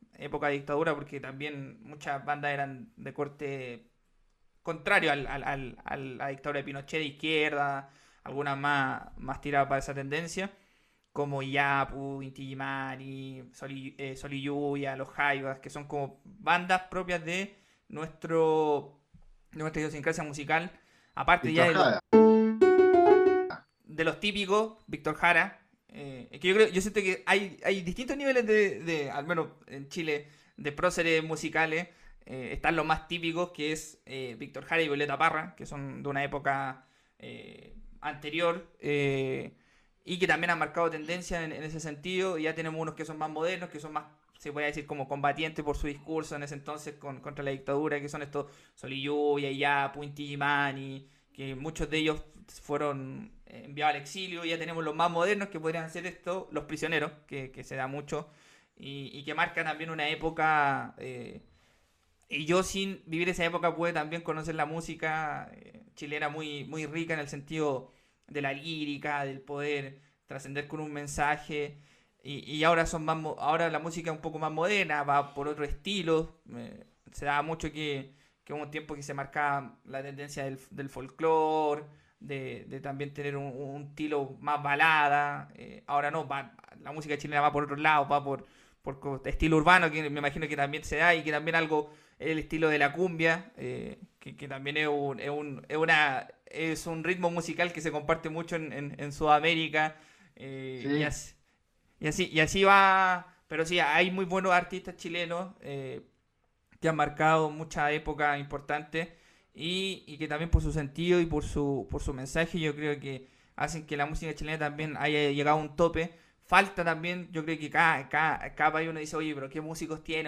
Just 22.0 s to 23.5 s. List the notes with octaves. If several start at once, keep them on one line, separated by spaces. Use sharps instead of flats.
A3 A4
F#4
F#4
F4
G#4
F#4
F#4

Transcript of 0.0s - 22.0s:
época de dictadura, porque también muchas bandas eran de corte contrario al- al- al- a la dictadura de Pinochet de izquierda, algunas más, más tiradas para esa tendencia, como Yapu, Inti Mari, Sol y, eh, Lluvia, Los Jaivas, que son como bandas propias de nuestro nuestra idiosincrasia musical, aparte ya